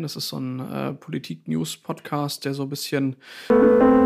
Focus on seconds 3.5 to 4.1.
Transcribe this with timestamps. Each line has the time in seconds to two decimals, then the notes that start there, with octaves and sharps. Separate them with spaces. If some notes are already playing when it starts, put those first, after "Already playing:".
Already playing: A3 B3
3.62 B3
3.81 C4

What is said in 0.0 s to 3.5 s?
Das ist so ein äh, Politik-News-Podcast, der so ein bisschen,